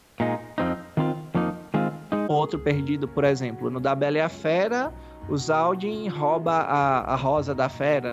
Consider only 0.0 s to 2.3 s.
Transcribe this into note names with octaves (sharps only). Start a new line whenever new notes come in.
A#2 G#3 D#4
F2 F3 G#3 C4 D#4
D#3 C4 F4
F2 F3 A#3 D#4
D#3 G#3 C4 F4
G#3 D#4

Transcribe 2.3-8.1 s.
outro perdido, por exemplo, no da Bela e a Fera, o Zaldin rouba a, a rosa da fera,